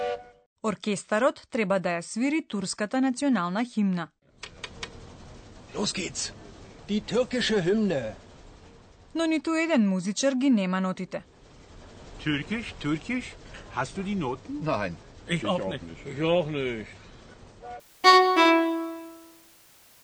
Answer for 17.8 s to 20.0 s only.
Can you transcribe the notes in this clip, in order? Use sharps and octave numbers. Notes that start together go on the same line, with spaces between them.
F#4
E4